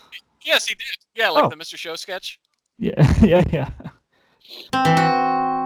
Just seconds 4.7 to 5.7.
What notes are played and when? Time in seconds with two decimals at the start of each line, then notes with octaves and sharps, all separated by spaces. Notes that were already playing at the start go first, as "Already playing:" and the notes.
4.73 C4
4.85 E3
4.97 F#4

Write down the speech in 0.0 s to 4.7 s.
Yes, he did. Yeah, like Oh. the Mr. Show sketch. Yeah, yeah, yeah.